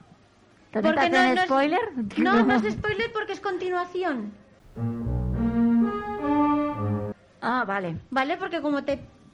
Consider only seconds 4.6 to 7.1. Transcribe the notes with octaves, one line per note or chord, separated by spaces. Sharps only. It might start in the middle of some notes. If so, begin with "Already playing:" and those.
A#2
B1
A#3
G#4
D4
G#2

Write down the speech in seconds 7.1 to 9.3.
Ah, vale. ¿Vale? Porque como te,